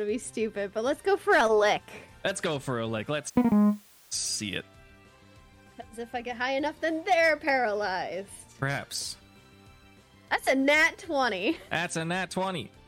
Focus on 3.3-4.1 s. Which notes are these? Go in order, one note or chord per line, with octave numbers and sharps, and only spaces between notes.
B3
A#3
G#3